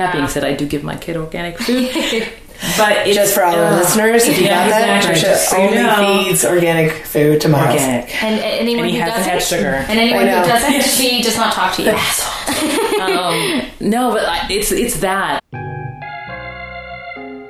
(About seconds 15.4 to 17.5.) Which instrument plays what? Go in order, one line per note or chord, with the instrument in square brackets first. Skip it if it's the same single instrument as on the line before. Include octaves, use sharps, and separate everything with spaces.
[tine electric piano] G1 G5 G#5 [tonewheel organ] B2
[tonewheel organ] F5 [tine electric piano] G#5
[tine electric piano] B1 C5 C#5
C4 G#4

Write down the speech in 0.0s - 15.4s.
That being said, I do give my kid organic food. but it's, Just for all our uh, listeners, if you yeah, got that, exactly. Trisha so you only know. feeds organic food to moms. organic. And anyone And he who hasn't had sugar. and anyone I who doesn't, she does not talk to you. um, no, but it's it's that.